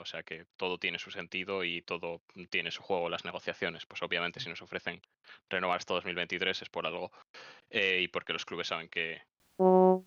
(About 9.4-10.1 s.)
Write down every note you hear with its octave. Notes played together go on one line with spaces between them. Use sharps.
F#3